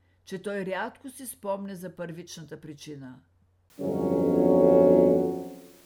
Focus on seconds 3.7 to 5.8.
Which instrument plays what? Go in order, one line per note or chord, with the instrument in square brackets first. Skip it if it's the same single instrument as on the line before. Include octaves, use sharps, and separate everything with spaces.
[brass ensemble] G1 F2 F#3 C#4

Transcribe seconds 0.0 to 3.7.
че той рядко си спомня за първичната причина.